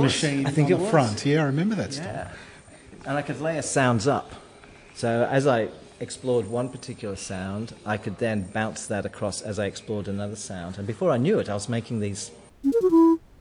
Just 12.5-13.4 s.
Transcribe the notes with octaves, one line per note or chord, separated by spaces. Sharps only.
C#4
A#4
F#4
E4